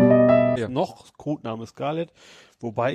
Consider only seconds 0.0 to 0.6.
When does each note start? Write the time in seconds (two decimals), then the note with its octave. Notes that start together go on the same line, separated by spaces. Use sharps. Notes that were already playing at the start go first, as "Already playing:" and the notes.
Already playing: B2 G3 D5
0.10 D#5
0.29 E5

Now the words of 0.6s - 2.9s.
ja. noch Codename Scarlett. Wobei